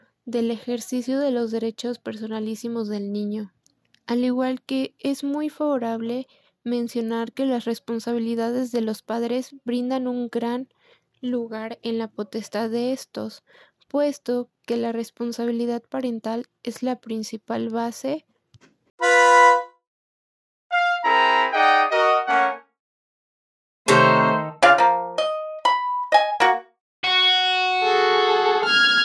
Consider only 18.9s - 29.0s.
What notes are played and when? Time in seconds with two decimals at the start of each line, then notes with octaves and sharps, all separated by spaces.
19.02 F4 B4 B5
20.71 F5
21.04 C4 E4 G#4 A#4 A#5
21.53 D#4 G#4 D5 D#5 F#5 G5
21.91 F#4 A#4 D#5
22.27 A3 A#3 C#4 A#4 F#5
23.88 C3 D#3 A3 A4 C5 C#5 A#5
24.63 C#3 D4 F4 F5
24.78 F3 A#3
25.18 D#5
25.65 B5
26.12 D#5 G#5
26.40 A#3 F#4
27.04 F#4
27.84 G#4 A4
28.65 F6 G#6